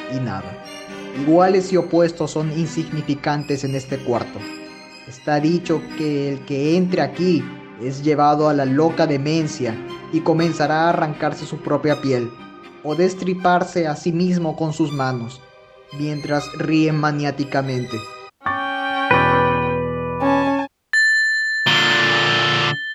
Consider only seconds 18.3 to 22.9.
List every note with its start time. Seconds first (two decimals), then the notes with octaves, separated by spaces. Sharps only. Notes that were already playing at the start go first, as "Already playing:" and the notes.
18.46 C#4 G5 C#6 D6 A6
19.11 E2 B2 B4 D5
20.21 C#4 G#5 A5
20.93 A6
21.67 A#2 D3 G7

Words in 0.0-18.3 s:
y nada. Iguales y opuestos son insignificantes en este cuarto. Está dicho que el que entre aquí es llevado a la loca demencia y comenzará a arrancarse su propia piel o destriparse a sí mismo con sus manos, mientras ríe maniáticamente,